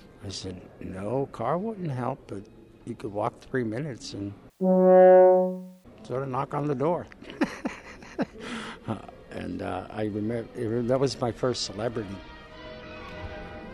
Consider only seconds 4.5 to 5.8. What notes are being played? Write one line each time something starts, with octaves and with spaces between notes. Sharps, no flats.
F#3